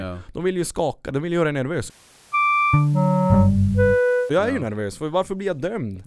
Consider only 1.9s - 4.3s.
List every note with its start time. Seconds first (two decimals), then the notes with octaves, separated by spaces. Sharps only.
2.34 D6
2.74 D3
2.94 F#3
3.30 F#1 G2 G3
3.77 B4